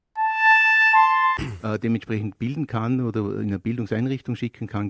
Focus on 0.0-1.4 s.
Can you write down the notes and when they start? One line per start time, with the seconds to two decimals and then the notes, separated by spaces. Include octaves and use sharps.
0.18 A5
0.95 C6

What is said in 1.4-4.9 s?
äh, dementsprechend bilden kann oder in eine Bildungseinrichtung schicken kann.